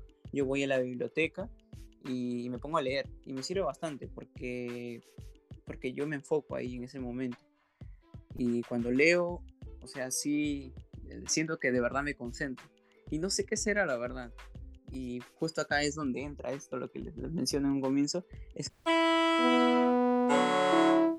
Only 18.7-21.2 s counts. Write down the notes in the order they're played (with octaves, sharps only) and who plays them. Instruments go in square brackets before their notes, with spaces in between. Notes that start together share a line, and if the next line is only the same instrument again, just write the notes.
[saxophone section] E4
[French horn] B3
[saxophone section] D3 F#3 C#5
[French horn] E4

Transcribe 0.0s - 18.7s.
yo voy a la biblioteca y me pongo a leer y me sirve bastante porque, porque yo me enfoco ahí en ese momento. Y cuando leo, o sea, sí, siento que de verdad me concentro. Y no sé qué será, la verdad y justo acá es donde entra esto, lo que les, mencioné en un comienzo, es